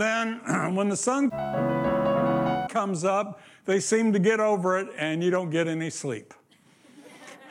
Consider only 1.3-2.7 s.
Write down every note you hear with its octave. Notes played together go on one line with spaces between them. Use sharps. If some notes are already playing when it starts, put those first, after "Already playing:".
Already playing: C#2 E5
F#5
C#3 E3 B3 C#5
B4
C#2 C#5
C#5
C#3 E3 B3
F#5
F#5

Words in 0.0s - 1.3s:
then when the sun